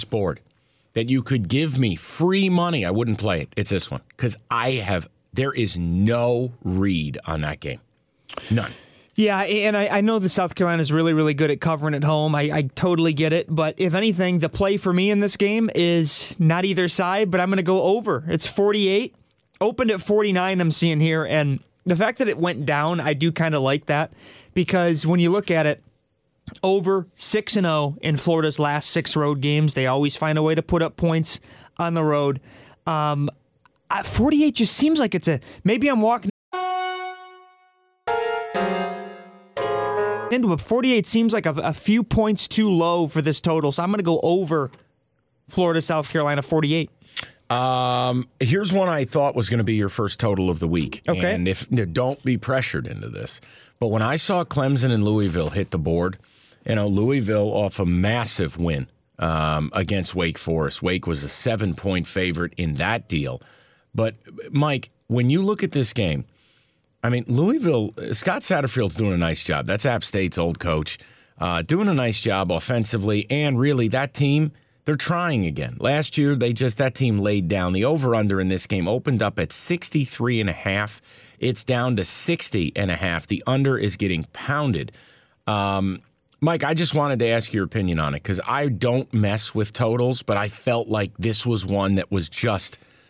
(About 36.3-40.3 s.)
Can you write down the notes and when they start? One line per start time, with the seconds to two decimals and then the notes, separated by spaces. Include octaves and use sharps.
36.53 F#4 F#5
38.07 A4 A#4 F5 G#5 A#5
38.54 F#3 G3 G#4 C5 F5
39.57 A2 F3 G#4
39.97 G#3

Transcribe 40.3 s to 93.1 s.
into it. 48 seems like a, a few points too low for this total, so I'm going to go over Florida, South Carolina, 48. Um, here's one I thought was going to be your first total of the week. Okay. And if don't be pressured into this, but when I saw Clemson and Louisville hit the board, you know Louisville off a massive win um, against Wake Forest. Wake was a seven point favorite in that deal. But Mike, when you look at this game, I mean Louisville. Scott Satterfield's doing a nice job. That's App State's old coach, uh, doing a nice job offensively, and really that team they're trying again. Last year, they just that team laid down. The over/under in this game opened up at 63 and a half. It's down to 60 and a half. The under is getting pounded. Um, Mike, I just wanted to ask your opinion on it because I don't mess with totals, but I felt like this was one that was just.